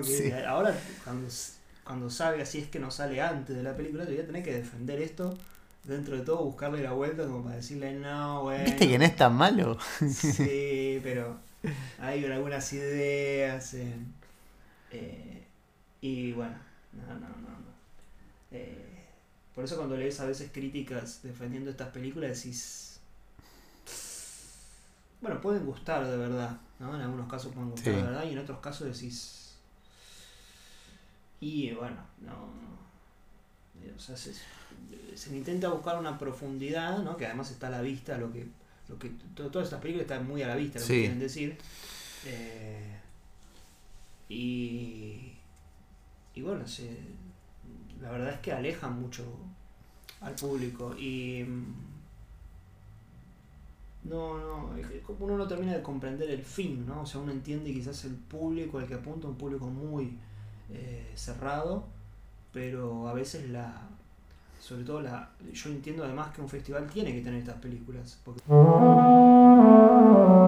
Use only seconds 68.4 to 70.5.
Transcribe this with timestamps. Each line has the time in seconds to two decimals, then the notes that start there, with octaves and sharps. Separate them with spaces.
68.48 D3
68.64 E3
68.80 B3
68.96 B3
69.55 B3
69.60 A3
69.89 B3
70.00 A3
70.12 G3
70.25 F#3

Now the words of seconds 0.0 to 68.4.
Sí. Ahora, cuando, cuando salga, si es que no sale antes de la película, yo voy a tener que defender esto. Dentro de todo, buscarle la vuelta como para decirle, no, bueno. ¿Viste que no es tan malo? Sí, pero hay algunas ideas. en- eh, y bueno, no, no, no. no. Eh, por eso cuando lees a veces críticas defendiendo estas películas decís... Bueno, pueden gustar de verdad, ¿no? En algunos casos pueden gustar Sí. de verdad y en otros casos decís... Y bueno, no... no. O sea, se, se intenta buscar una profundidad, ¿no? Que además está a la vista lo que... Lo que to- todas estas películas están muy a la vista, lo Sí. que quieren decir. Eh, y... Y bueno, se, la verdad es que alejan mucho al público y mm, no, no, uno no termina de comprender el fin, ¿no? O sea, uno entiende quizás el público al que apunta, un público muy eh, cerrado, pero a veces la, sobre todo la, yo entiendo además que un festival tiene que tener estas películas, porque